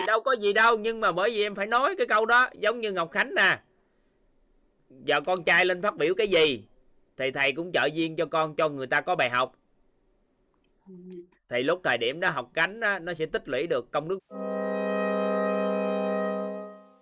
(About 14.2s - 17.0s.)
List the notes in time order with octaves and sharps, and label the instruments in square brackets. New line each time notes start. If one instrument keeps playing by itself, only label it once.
[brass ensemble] G3 C4 G#4 B4 D#5